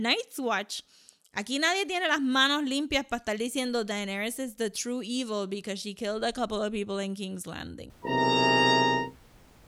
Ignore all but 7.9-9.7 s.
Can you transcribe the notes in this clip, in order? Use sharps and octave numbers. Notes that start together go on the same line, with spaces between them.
B1 C3 E3 G#4 A#4 A#5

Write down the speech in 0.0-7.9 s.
Night's Watch. Aquí nadie tiene las manos limpias para estar diciendo Daenerys is the true evil because she killed a couple of people in King's Landing.